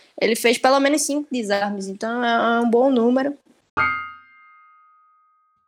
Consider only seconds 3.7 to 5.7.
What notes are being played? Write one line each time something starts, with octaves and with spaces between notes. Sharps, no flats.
D#6 F6 G6 C7 C#7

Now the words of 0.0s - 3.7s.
ele fez pelo menos cinco desarmes, então é um bom número